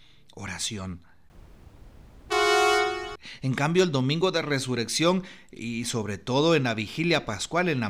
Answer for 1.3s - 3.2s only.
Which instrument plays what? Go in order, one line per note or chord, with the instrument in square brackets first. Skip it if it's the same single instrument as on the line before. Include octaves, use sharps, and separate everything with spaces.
[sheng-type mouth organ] F4 F#5 [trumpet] F#4 [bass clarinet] G#4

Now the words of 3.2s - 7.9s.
En cambio, el domingo de resurrección y sobre todo en la vigilia pascual, en la